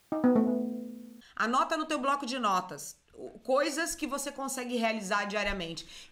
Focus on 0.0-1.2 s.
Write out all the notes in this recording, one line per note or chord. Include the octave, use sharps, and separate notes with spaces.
D#4
B3
A3
B3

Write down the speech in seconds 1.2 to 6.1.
Anota no teu bloco de notas coisas que você consegue realizar diariamente.